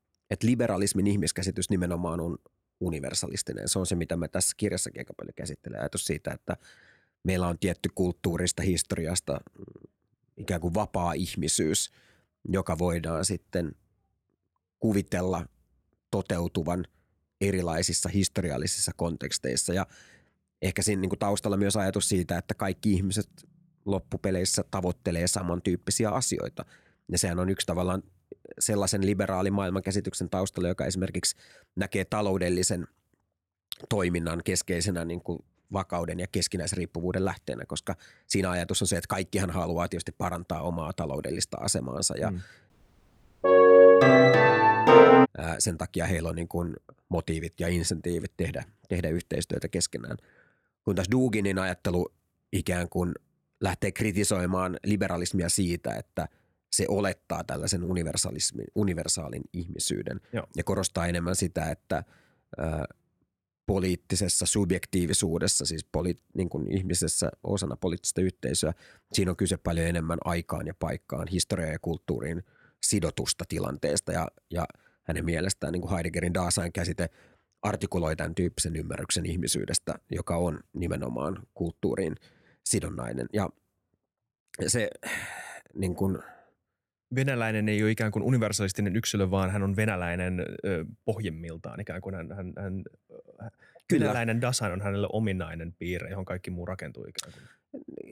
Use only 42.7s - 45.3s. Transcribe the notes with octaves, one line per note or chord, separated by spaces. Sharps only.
F#2 C#5
G2 C3 B6
A2 A5
F2 C3 B3 C4 A#4